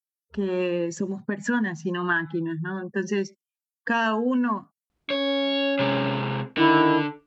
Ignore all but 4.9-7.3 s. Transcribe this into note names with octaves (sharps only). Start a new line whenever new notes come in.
C#4 C#5
C3 G#3
D3 D#3 E4